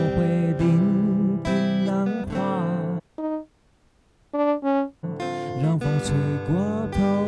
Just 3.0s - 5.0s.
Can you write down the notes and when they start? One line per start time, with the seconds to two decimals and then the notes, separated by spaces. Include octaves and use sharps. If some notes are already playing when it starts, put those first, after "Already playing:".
3.18 D#4
4.34 D4
4.63 C#4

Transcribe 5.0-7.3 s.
让风吹过头